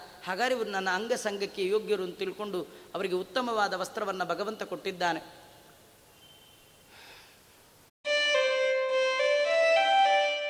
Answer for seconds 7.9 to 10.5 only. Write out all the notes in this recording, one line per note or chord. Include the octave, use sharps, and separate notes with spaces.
D5
C5
C5
D5
E5
G5
D5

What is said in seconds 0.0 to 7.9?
ಹಾಗಾದ್ರೆ ಇವರು ನನ್ನ ಅಂಗಸಂಗಕ್ಕೆ ಯೋಗ್ಯರು ಅಂತ ತಿಳ್ಕೊಂಡು ಅವರಿಗೆ ಉತ್ತಮವಾದ ವಸ್ತ್ರವನ್ನು ಭಗವಂತ ಕೊಟ್ಟಿದ್ದಾನೆ.